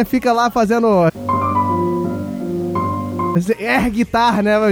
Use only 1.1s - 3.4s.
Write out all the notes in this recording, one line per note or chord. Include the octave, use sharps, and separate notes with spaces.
G1
C6
G2
D6
G1 B5
F3
G1
G2
G1
F3
G1
G2 C6
G1
F3
C6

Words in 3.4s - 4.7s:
air guitar, né?